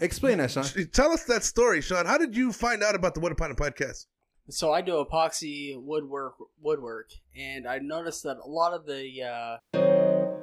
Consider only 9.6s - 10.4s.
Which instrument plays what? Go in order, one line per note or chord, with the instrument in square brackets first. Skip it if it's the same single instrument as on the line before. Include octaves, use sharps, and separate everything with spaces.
[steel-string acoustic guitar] D#3 F#3 C4 D#5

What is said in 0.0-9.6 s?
explain that, Sean. Tell us that story, Sean. How did you find out about the What Up Partner podcast? So I do epoxy woodwork, woodwork, and I noticed that a lot of the uh,